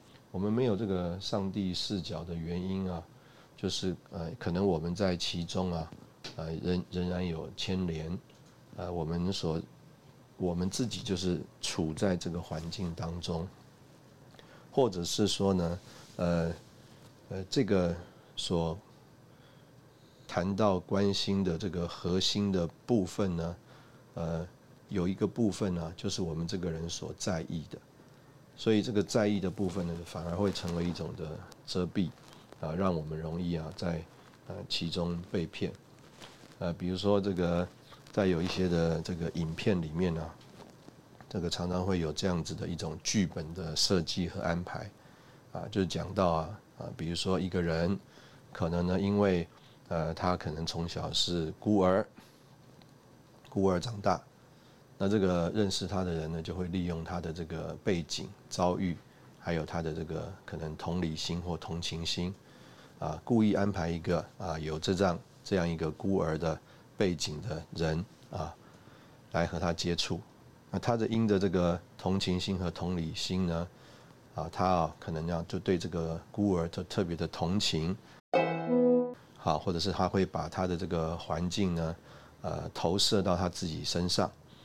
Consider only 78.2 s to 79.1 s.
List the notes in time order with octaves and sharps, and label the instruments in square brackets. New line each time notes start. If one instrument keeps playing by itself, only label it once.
[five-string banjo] E3 C5 F#5
[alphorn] B3